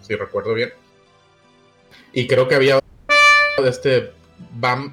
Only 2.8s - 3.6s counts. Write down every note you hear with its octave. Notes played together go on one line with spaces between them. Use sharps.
D5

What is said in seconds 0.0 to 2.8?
si recuerdo bien. Y creo que había